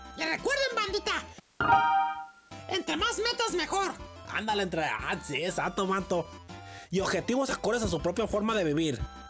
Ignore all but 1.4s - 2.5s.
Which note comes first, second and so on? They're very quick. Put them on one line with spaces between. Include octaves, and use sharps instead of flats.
F6 D#6 A#5 G5